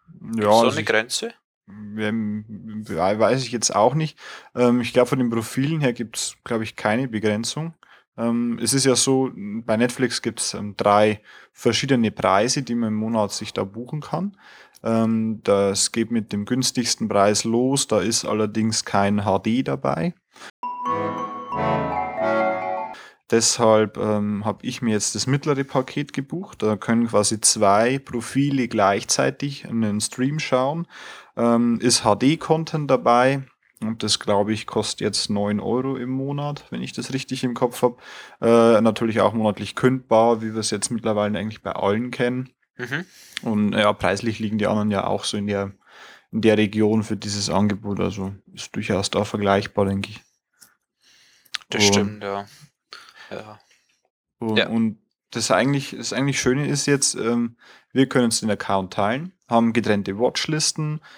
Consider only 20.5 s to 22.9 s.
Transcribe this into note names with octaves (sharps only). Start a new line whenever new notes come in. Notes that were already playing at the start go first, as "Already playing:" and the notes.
B5
G#2 E3 B3 C#6
C#6
E2 C#3 F#3 A3 B5
D#5
G#5
F#5
A2 F#3 C#4 E5
F#5
G#5
A5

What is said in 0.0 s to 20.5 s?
Ja, so also eine Grenze? Weiß ich jetzt auch nicht. Ähm, ich glaube, von den Profilen her gibt es, glaube ich, keine Begrenzung. Ähm, es ist ja so, bei Netflix gibt es ähm, drei verschiedene Preise, die man im Monat sich da buchen kann. Ähm, das geht mit dem günstigsten Preis los, da ist allerdings kein HD dabei.